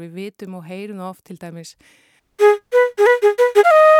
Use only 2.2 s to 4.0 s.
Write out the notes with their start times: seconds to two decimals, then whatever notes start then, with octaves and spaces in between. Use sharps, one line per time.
2.40 G#4
2.73 B4
2.98 G#4
3.06 B4
3.22 G#4
3.38 B4
3.56 G#4
3.64 F5
3.71 D#5